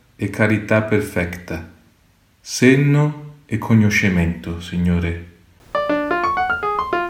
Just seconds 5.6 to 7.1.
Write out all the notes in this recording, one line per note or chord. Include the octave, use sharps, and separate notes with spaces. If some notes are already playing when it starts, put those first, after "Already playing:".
D5
D4
F4
C#6
F#5
F6
G#4
C6
F4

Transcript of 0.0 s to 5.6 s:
e carità perfetta, senno e conoscimento, Signore,